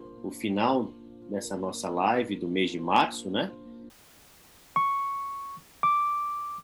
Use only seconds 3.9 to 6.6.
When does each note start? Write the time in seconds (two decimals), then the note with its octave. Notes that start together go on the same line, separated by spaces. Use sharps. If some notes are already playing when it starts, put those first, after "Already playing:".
4.76 C#6
5.83 D6